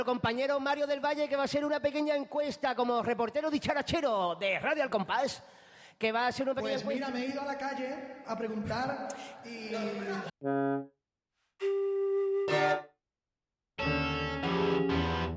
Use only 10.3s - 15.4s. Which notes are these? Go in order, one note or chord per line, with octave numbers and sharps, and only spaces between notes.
C#3
G4
A#2 D3
D#2 D3 C#4 A4
D2 E3 F3 G4 G#4 F#5
E2 F3 B3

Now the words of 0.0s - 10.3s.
compañero Mario del Valle que va a hacer una pequeña encuesta como reportero dicharachero de Radio Al Compás. Que va a hacer una pequeña Pues mira, me he ido a la calle a preguntar y... Un